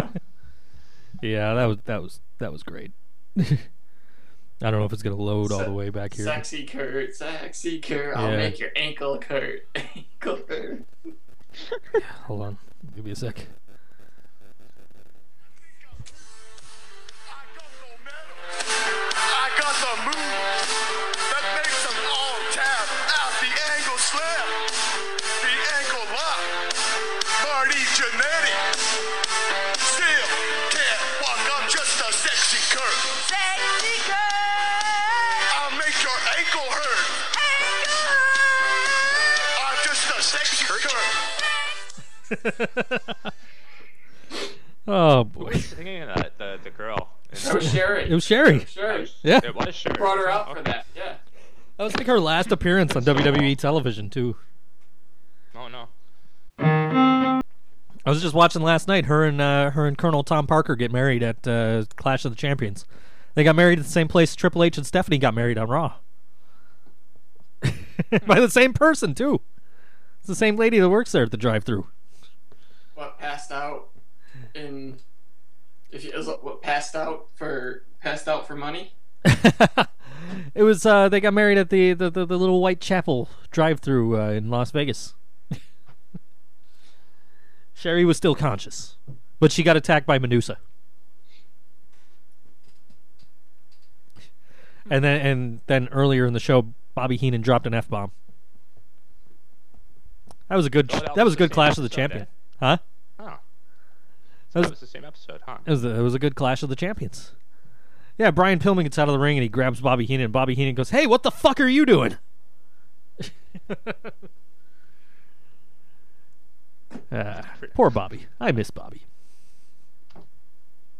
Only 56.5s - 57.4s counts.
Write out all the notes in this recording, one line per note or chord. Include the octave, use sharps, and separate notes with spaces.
D#3
C4